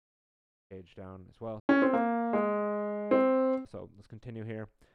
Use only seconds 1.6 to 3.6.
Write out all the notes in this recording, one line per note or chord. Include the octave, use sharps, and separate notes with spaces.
C#4
C4
A#3
G#3
C4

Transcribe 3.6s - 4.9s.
So let's continue here